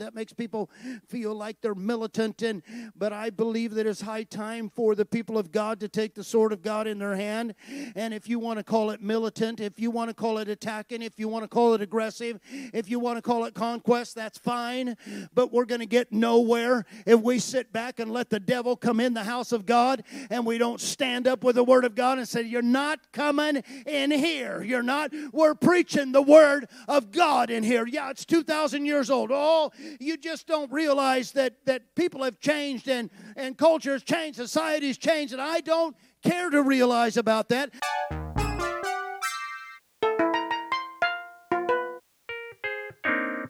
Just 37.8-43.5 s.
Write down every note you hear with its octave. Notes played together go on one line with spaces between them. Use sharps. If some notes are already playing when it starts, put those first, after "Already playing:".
D5 F#5 G#5 A5
D#2
A1 D3 G#4 D#7 E7
F4 D5 E5
G4 F#5
D6 E6 G6 A#6 C7
A4
E4
A#5
A#5
C6
F5
F4
B4
A#4
G#4 C5
A#3 C4 D4 D#4 C#5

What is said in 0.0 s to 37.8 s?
That makes people feel like they're militant. And but I believe that it's high time for the people of God to take the sword of God in their hand. And if you want to call it militant, if you want to call it attacking, if you want to call it aggressive, if you want to call it conquest, that's fine. But we're going to get nowhere if we sit back and let the devil come in the house of God and we don't stand up with the word of God and say, You're not coming in here. You're not. We're preaching the word of God in here. Yeah, it's 2,000 years old. Oh, you just don't realize that, that people have changed and, and culture has changed, society's changed, and I don't care to realize about that.